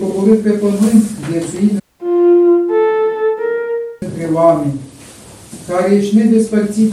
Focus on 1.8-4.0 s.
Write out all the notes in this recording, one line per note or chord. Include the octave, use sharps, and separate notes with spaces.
F4
A4
A#4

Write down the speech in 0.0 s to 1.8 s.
coborât pe pământ, viețuind